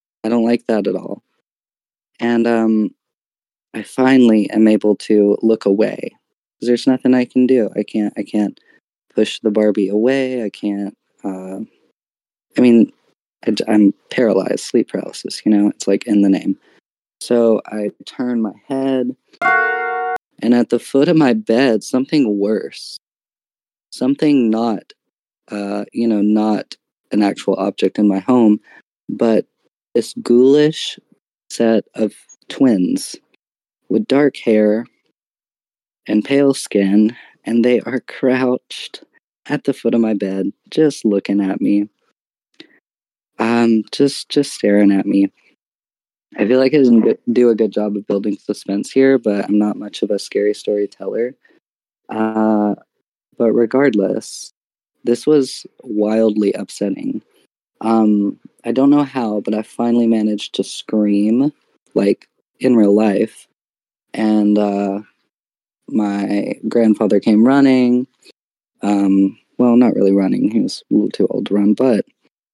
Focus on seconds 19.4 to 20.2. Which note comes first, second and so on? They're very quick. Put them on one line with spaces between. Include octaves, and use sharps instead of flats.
F5 F#4 A#4